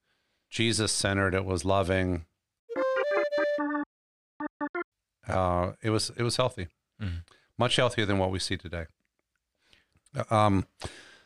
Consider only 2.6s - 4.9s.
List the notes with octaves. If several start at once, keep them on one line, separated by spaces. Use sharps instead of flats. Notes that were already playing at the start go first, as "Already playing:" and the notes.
A#4
D4 F4 C5
G4 A#4
D5
G4
F4 G#4
D5
D#4 G4
D4
D4
D4
F4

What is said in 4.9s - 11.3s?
Uh, it was it was healthy, mm-hmm. much healthier than what we see today. Um,